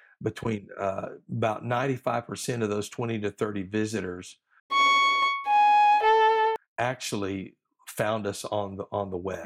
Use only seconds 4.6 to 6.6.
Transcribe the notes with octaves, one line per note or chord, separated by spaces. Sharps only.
C#6
G#5
A4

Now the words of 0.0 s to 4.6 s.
between uh, about 95% of those 20 to 30 visitors